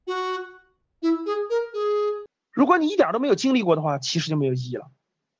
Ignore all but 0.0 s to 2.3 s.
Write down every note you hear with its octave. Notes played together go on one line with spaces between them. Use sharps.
F#4
E4
G#4
A#4
G#4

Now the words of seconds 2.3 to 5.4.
如果你一点都没有经历过的话，其实就没有意义了。